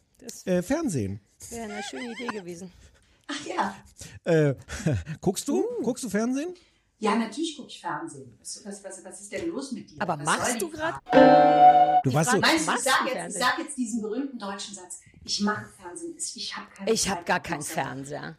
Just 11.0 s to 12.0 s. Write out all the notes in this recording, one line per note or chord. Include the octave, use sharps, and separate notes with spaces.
D#3 C4 D4 F#5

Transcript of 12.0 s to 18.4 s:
Du warst so- Meinst du, ich machst sag, du jetzt, ich sag jetzt diesen berühmten deutschen Satz. Ich mache Fernsehen. Ich habe keine Ich habe gar keinen Fernseher.